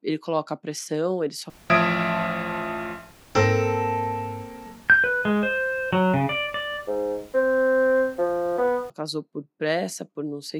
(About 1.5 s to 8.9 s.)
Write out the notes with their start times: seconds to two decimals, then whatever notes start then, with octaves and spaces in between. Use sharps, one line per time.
1.70 A1 F3 E5 D#6 G#6 D7
3.35 G#2 A#3 C4 A4 A#6
4.90 G6
5.04 B4
5.25 G#3
5.43 C5
5.93 F#3
6.14 C#3
6.29 D5
6.54 D5
6.87 G#2
7.34 C4
8.18 F3
8.58 B3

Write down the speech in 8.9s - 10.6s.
casou por pressa, por não sei